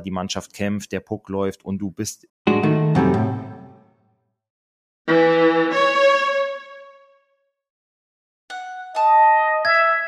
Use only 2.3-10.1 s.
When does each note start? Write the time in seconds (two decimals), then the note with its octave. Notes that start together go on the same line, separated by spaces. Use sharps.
2.47 A2 G#3 D4 F#4
2.63 D#3 A3
2.95 F#2 C3 G3 A3
3.14 A2
5.08 E3
5.72 C#5
8.50 F#5
8.95 D#5 A5 D#6
9.65 E5 G#6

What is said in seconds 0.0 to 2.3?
die Mannschaft kämpft, der Puck läuft und du bist